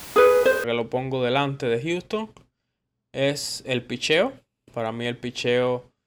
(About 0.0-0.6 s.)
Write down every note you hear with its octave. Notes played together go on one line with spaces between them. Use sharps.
G#4 B4
C5